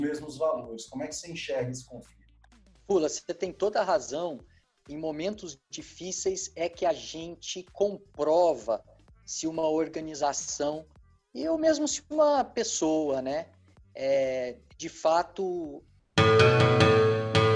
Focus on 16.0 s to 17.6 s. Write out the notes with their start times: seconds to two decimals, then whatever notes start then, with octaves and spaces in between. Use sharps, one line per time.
16.18 A2
16.39 B2
16.60 A2
16.80 A2
17.35 A2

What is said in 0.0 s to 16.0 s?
mesmos valores. Como é que você enxerga esse conflito? Pula, você tem toda a razão. Em momentos difíceis é que a gente comprova se uma organização e ou mesmo se uma pessoa, né, é, de fato